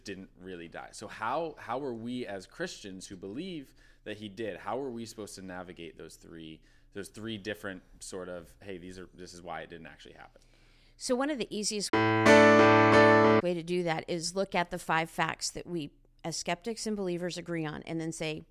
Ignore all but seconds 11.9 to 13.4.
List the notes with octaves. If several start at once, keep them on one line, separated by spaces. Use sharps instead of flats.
A2
A3 D4 A4 D5
A2
A3 D4 A4 D5
A2